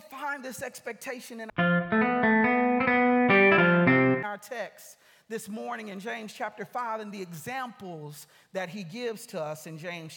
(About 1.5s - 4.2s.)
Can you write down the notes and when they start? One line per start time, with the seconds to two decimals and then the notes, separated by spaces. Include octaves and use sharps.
1.58 F3 F4
1.92 A3
2.01 B3
2.23 A3
2.44 B3
2.80 C4
2.87 B3
3.30 G3 G4
3.52 E4
3.58 F3 F4
3.87 C3 C4